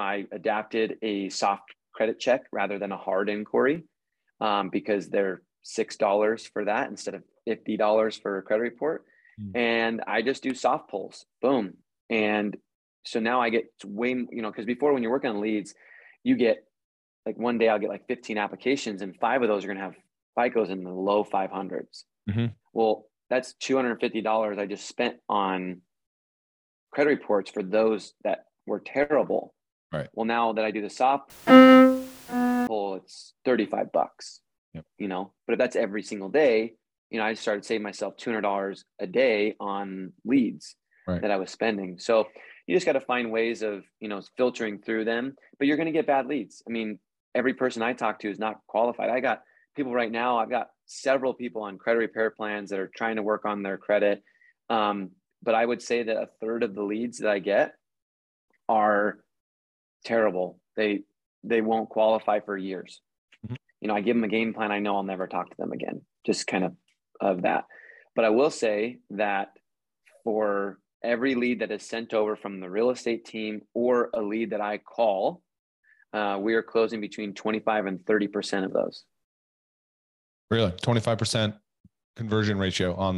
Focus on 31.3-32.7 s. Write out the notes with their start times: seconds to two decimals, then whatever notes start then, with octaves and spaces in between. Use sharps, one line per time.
31.48 C4
32.30 B3